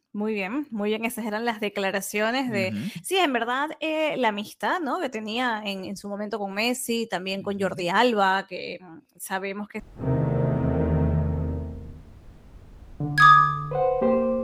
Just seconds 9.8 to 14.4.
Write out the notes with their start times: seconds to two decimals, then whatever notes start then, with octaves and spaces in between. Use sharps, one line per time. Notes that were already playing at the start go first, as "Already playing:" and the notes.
9.99 E2 C3 D#3 A3
13.00 D3
13.18 D6 D#6 G#6
13.71 B4 C5 F#5
14.01 A#3 G4 C5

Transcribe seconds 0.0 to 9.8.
Muy bien, muy bien. Esas eran las declaraciones de, sí, en verdad, eh, la amistad, ¿no? Que tenía en, su momento con Messi, también con Jordi Alba, que mm, sabemos que